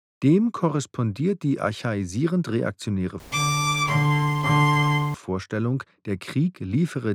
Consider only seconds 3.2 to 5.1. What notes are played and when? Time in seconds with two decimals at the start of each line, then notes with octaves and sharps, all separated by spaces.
3.32 D3 D6
3.88 D3 C6
4.43 D3 C6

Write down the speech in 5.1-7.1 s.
Vorstellung, der Krieg liefere